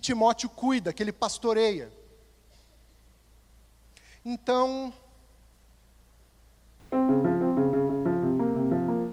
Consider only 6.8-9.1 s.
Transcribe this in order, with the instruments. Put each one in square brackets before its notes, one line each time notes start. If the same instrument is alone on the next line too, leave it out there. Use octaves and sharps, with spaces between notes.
[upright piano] C4
C#3
F3
C4
C#3
C#3
C#3
F3
C3
A#3
C3
F3
A#3